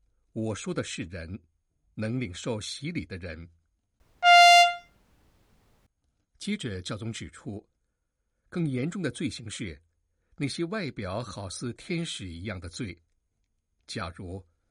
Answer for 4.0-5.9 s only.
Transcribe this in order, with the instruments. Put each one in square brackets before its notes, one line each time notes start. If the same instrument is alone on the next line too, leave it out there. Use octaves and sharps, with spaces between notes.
[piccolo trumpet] F5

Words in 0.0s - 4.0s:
我说的是人，能领受洗礼的人。